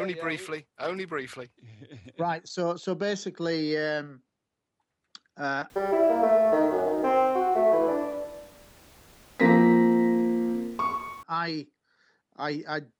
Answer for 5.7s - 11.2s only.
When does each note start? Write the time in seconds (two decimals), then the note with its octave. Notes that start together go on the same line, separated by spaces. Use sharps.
5.75 G3
5.92 E4
6.09 A#3
6.22 A3
6.52 D#3
6.71 F#2
6.86 D#3
7.03 C4
7.35 F#4
7.55 A3
7.72 E3
7.87 D4
9.40 F3 A#3 C4 A#6 B6
10.79 C#6